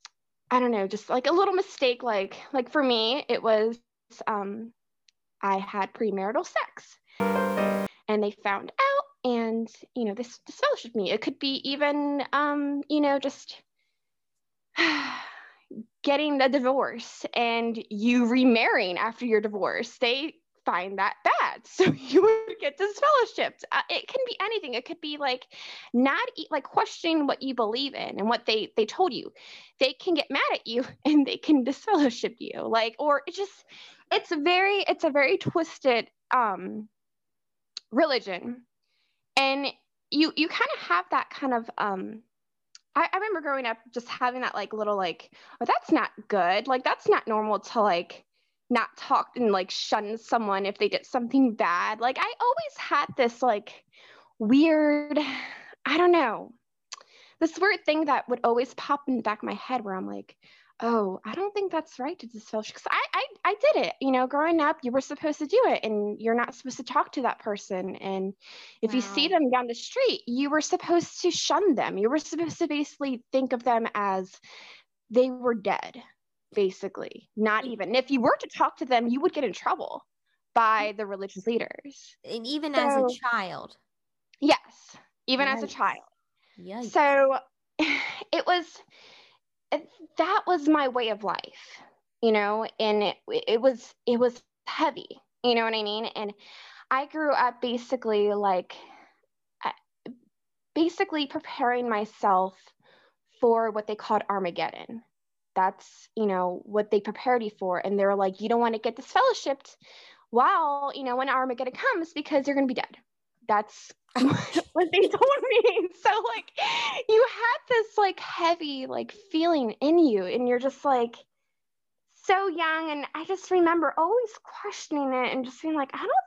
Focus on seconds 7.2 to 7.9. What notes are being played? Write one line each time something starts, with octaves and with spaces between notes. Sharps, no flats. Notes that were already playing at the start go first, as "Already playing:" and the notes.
Already playing: G2 A#4
C5
G3 D#5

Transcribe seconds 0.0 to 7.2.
I don't know, just like a little mistake. Like, like for me, it was, um, I had premarital sex